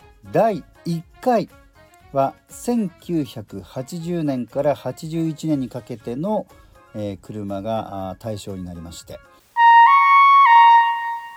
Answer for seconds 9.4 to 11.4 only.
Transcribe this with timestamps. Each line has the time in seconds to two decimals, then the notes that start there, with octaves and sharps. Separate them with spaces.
9.58 A#5
9.87 C#6
10.46 A#5